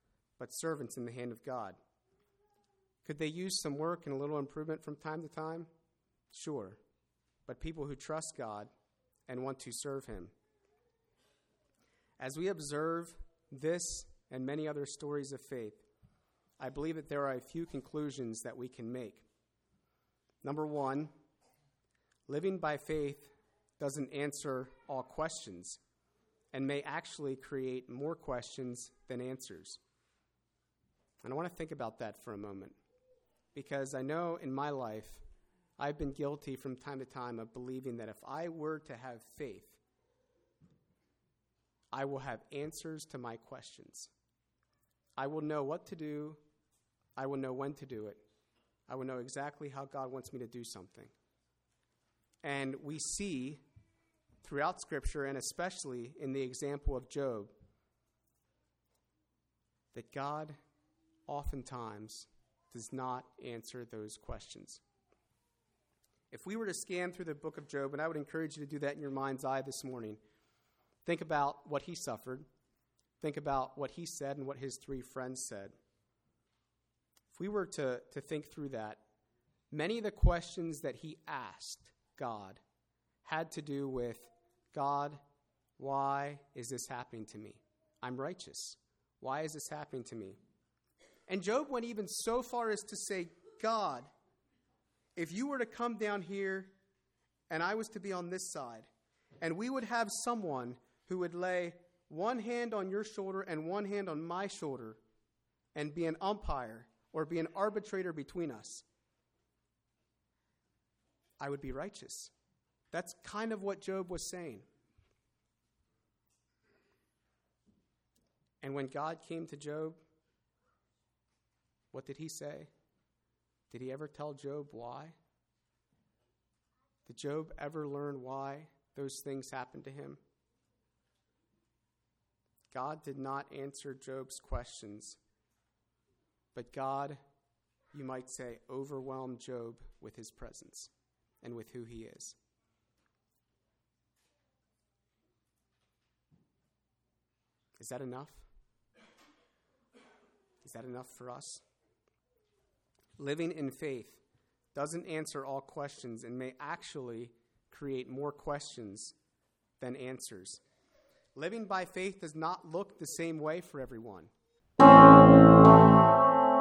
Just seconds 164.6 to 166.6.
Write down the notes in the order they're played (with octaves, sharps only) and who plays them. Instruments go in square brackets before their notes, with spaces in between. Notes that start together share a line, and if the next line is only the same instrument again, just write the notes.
[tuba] A1 [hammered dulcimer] C4 C#4
[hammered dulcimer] A3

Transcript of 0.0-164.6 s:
but servants in the hand of God. Could they use some work and a little improvement from time to time? Sure. But people who trust God and want to serve Him. As we observe this and many other stories of faith, I believe that there are a few conclusions that we can make. Number one, living by faith doesn't answer all questions and may actually create more questions than answers. And I want to think about that for a moment because I know in my life I've been guilty from time to time of believing that if I were to have faith, I will have answers to my questions. I will know what to do. I will know when to do it. I will know exactly how God wants me to do something. And we see throughout Scripture, and especially in the example of Job, that God oftentimes does not answer those questions. If we were to scan through the book of Job, and I would encourage you to do that in your mind's eye this morning, think about what he suffered, think about what he said and what his three friends said. If we were to, to think through that, many of the questions that he asked God had to do with God, why is this happening to me? I'm righteous. Why is this happening to me? And Job went even so far as to say, God, if you were to come down here and I was to be on this side, and we would have someone who would lay one hand on your shoulder and one hand on my shoulder and be an umpire or be an arbitrator between us, I would be righteous. That's kind of what Job was saying. And when God came to Job, what did he say? Did he ever tell Job why? Did Job ever learn why those things happened to him? God did not answer Job's questions, but God, you might say, overwhelmed Job with his presence and with who he is. Is that enough? Is that enough for us? Living in faith doesn't answer all questions and may actually create more questions than answers. Living by faith does not look the same way for everyone.